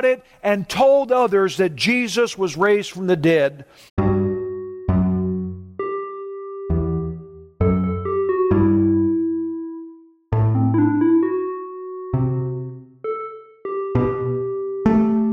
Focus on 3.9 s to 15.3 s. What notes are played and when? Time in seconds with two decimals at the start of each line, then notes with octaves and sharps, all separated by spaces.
3.98 G2 F#4
4.89 F#2
5.79 G4
6.70 E2
7.61 F#2 A4
7.84 A4
8.05 G4
8.29 F#4
8.51 G2 E4
10.33 A2 A3
10.55 C4
10.74 E4
10.78 D4
11.01 E4
11.23 F#4
12.14 C3
13.04 A4
13.65 G4
13.95 B2 G4
14.86 A3